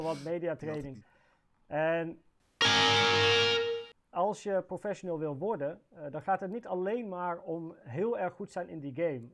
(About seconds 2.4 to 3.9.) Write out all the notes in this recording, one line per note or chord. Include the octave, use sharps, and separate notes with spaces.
A#4 G#5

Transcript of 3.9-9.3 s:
als je professional wil worden, eh, dan gaat het niet alleen maar om heel erg goed zijn in die game.